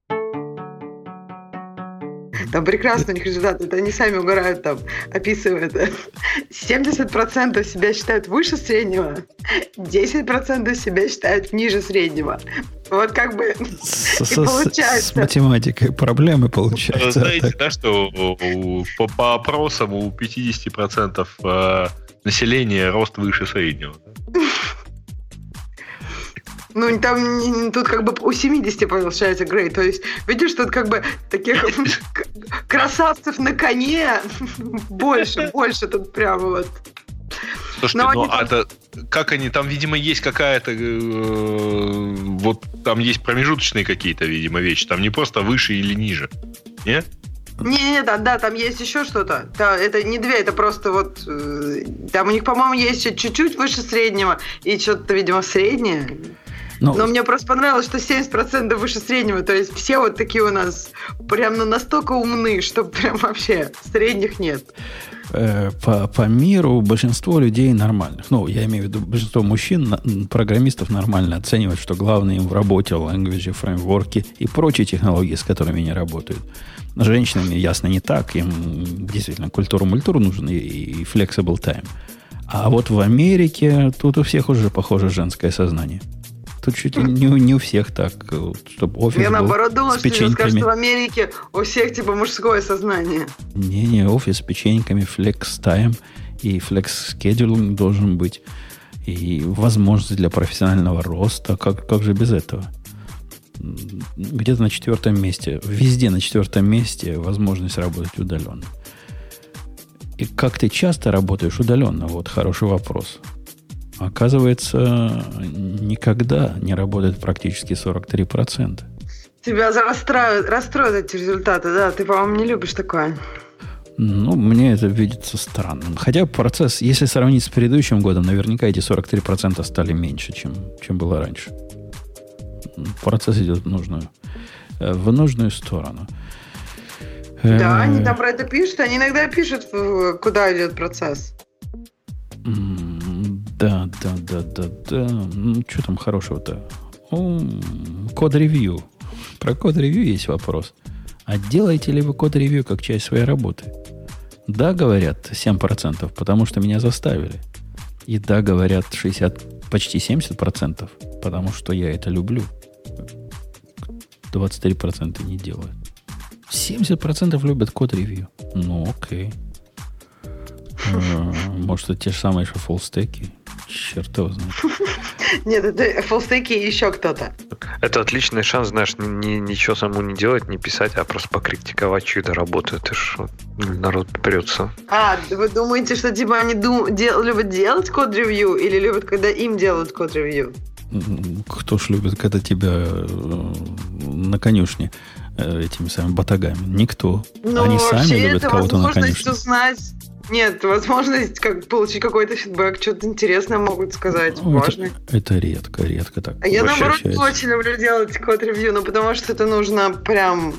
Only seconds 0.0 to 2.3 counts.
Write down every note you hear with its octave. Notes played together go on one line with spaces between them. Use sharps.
A3 A4
D3
F#3
D3
F#3
F#3
F#3 F#4
F#3
D3